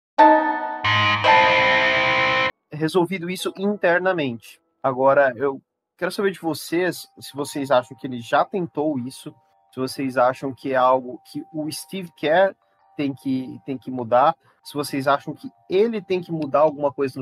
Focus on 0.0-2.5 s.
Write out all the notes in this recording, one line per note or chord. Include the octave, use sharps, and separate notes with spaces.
B3 D#4 A5
G#2
C4 E4 C5 D#5 A5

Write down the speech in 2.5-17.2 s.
resolvido isso internamente. Agora, eu Quero saber de vocês se vocês acham que ele já tentou isso, se vocês acham que é algo que o Steve Kerr tem que, tem que mudar, se vocês acham que ele tem que mudar alguma coisa